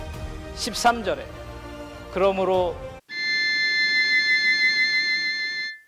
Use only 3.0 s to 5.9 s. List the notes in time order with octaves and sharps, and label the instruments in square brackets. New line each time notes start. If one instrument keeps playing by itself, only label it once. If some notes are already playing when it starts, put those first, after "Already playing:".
[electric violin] A6 C7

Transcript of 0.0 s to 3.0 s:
13절에 그러므로